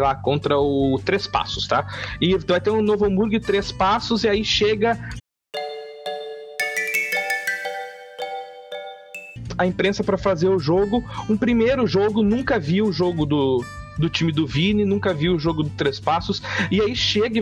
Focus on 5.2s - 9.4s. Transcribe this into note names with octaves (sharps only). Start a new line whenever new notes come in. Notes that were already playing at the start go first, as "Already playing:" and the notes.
A4 D5 F#5
A4 D5 F#5
A4 D5 F#5 A6 C#7
B6 D7
D7
C#7 E7
B4 D5 G5 A6 C#7
A6 C#7
G6 B6
B4 D5 G5
B4 D5 G5
B4 D5 G5
E7